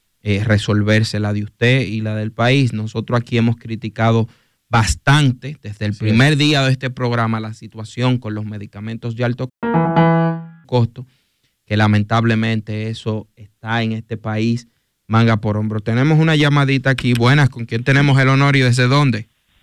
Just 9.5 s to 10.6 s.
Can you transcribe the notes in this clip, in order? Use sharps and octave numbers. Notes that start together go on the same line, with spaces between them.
A#3
E3
E3
E3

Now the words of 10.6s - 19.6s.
costo, que lamentablemente eso está en este país manga por hombro. Tenemos una llamadita aquí. Buenas, ¿con quién tenemos el honor y desde dónde?